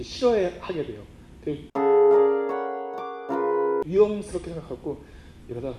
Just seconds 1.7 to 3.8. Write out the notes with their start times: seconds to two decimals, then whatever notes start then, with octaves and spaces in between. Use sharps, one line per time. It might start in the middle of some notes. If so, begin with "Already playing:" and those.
1.75 C#3 G#4 A4 F#5
2.11 G#4 A#4 D5 F5
2.49 C#5 F#5 B5
2.93 F#5 D6
3.29 C#3 F4 A#4 B4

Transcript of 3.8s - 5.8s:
위험스럽게 생각하고 이러다가